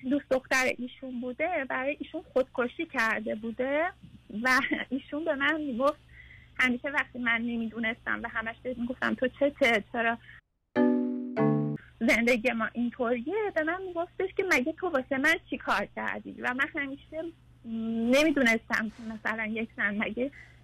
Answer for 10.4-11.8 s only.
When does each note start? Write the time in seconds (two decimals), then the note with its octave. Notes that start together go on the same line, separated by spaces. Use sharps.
10.76 B3 D4 F#4 B4 D5
11.37 D3 A3 D4 A4 E5